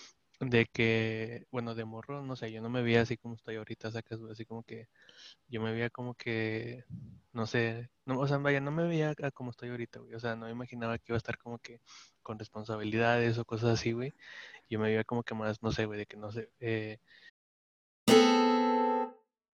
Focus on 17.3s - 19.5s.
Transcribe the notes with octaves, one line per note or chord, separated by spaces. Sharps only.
B3 C4 G#4 A4